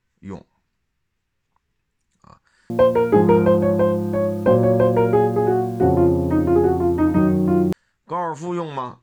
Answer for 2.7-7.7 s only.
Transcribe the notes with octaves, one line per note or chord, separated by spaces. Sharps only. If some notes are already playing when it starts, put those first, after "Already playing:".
Already playing: A#2 F3
C5
A#4
G#2 F3 G#4
A#4
C5
C#5
C5
C#5
A#2 F#3 C5
C#5
C5
A#4
G#4
G#4
F#4
F2 C#3 F3 F#4
F4
D#4
F4
G#4
F#4
F4
D#4
F#2 D#3 F#3 D#4
F4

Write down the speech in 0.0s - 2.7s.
用。啊